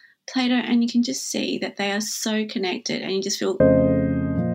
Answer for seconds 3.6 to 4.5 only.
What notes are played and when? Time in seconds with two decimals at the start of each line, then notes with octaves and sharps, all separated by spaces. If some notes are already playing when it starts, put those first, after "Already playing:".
Already playing: F2 C#3 A3 C5 D#5
4.36 A#2 F3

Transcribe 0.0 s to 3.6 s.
Play-Doh, and you can just see that they are so connected, and you just feel